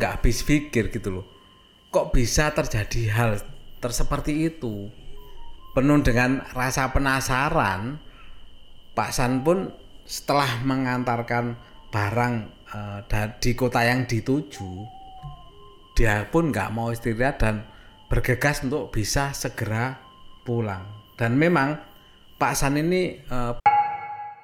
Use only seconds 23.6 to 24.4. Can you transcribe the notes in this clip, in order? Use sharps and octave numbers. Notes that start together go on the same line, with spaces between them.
G#5